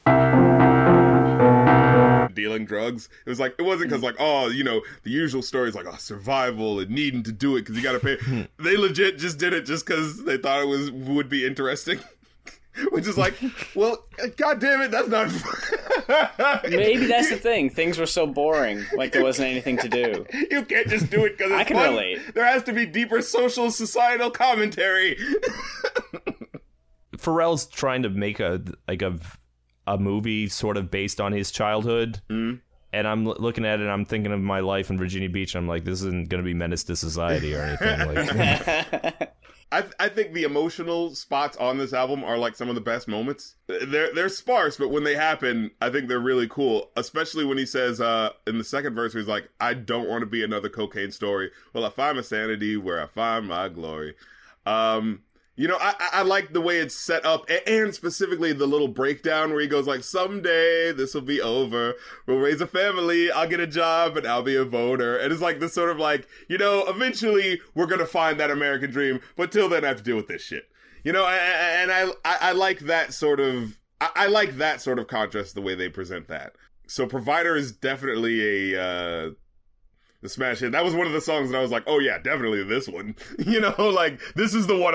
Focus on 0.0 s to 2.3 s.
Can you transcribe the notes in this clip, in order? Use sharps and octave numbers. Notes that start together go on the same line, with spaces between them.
C2 E5
C3 F3
C2
C3 F3
C2
B2
C2
B2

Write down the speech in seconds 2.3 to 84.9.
dealing drugs, it was like it wasn't because like oh you know the usual stories like oh survival and needing to do it because you got to pay. they legit just did it just because they thought it was would be interesting. Which is like, well, god damn it, that's not. Maybe that's the thing. Things were so boring, like there wasn't anything to do. you can't just do it because it's I can fun. relate. There has to be deeper social societal commentary. Pharrell's trying to make a like a a movie sort of based on his childhood. Mm. And I'm looking at it and I'm thinking of my life in Virginia Beach. And I'm like, this isn't going to be Menace to Society or anything. Like, I th- I think the emotional spots on this album are like some of the best moments. They're they're sparse, but when they happen, I think they're really cool. Especially when he says uh in the second verse, he's like, "I don't want to be another cocaine story. Well, I find my sanity where I find my glory." Um, you know, I I, like the way it's set up, and specifically the little breakdown where he goes like, "Someday this will be over. We'll raise a family. I'll get a job, and I'll be a voter." And it's like this sort of like, you know, eventually we're gonna find that American dream, but till then I have to deal with this shit. You know, and I I, I like that sort of I, I like that sort of contrast the way they present that. So provider is definitely a uh the smash hit. That was one of the songs that I was like, oh yeah, definitely this one. you know, like this is the one